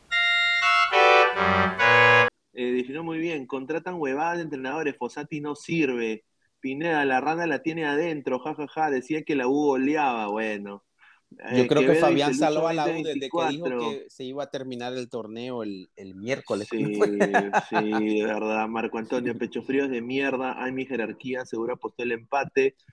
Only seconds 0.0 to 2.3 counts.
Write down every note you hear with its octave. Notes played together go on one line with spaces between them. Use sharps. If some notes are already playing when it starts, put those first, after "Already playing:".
F5 A#6
F5 C#6 E6 F#6
F#4 G4 A4 B4 D5 G5
F#2 G3
A#2 B4 C#5 F#5